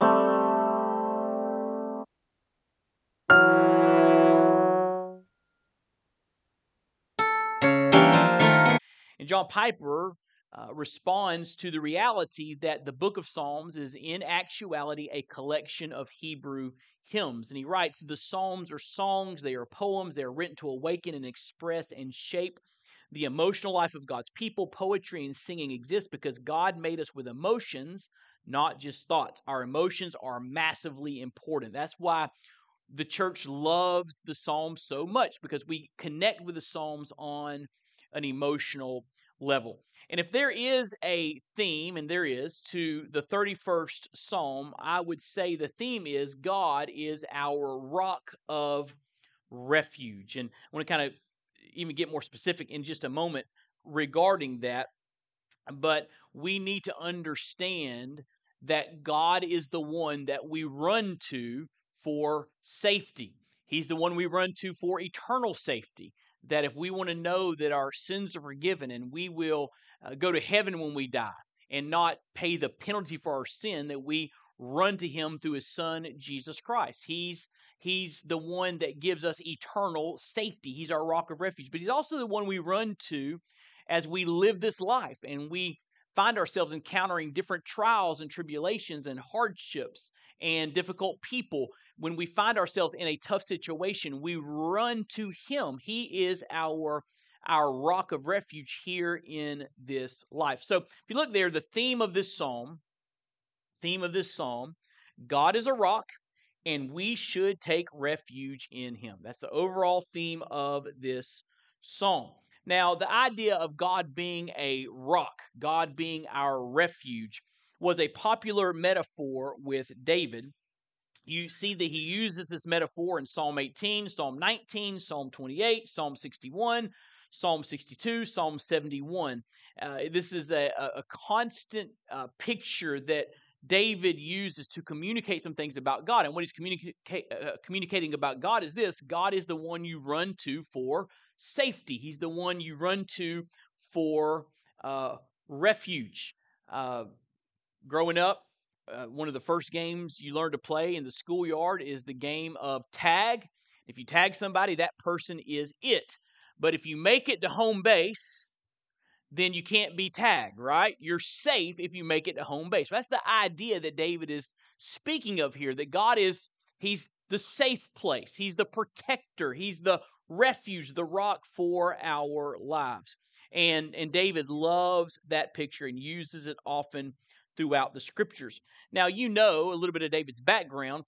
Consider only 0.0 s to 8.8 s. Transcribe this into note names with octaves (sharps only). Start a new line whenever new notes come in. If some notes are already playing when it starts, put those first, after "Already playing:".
G3 A3 C4
E3 F#3 E4 F6
A4
C#3 C#5
E3 G3 A#3 C#4 D4 G4
F3 C6
D#3 A3 F4 A#4
A#3 B3